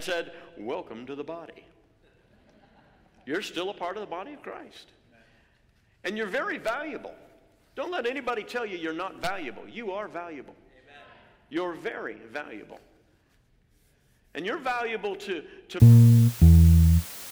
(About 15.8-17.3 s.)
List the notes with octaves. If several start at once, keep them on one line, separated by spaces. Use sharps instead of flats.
A#2
E2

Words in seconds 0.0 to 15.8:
said, Welcome to the body. You're still a part of the body of Christ. And you're very valuable. Don't let anybody tell you you're not valuable. You are valuable. Amen. You're very valuable. And you're valuable to, to